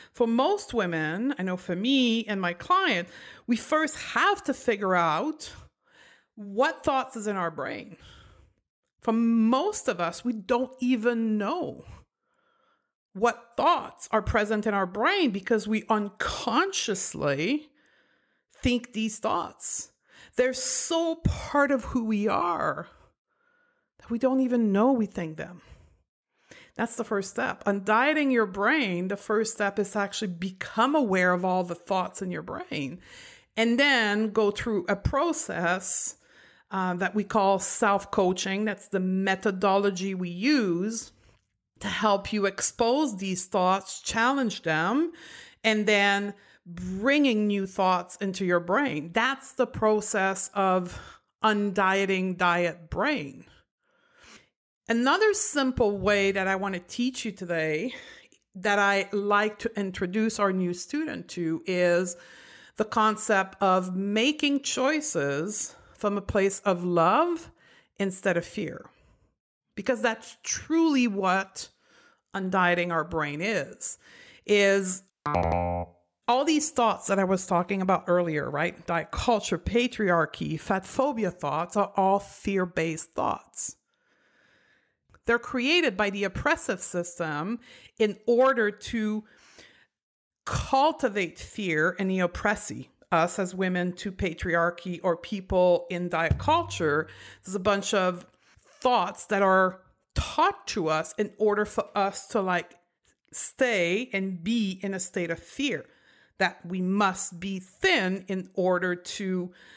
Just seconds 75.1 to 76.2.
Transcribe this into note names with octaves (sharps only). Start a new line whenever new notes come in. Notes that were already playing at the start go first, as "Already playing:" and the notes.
D3
F2
E2
F2